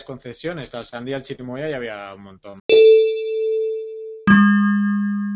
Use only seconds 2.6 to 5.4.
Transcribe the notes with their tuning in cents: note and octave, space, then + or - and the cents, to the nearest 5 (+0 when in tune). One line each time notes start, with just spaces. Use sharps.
A4 +5
G#3 -35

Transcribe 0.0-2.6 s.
concesiones, tal Sandía, el Chirimoya y había un montón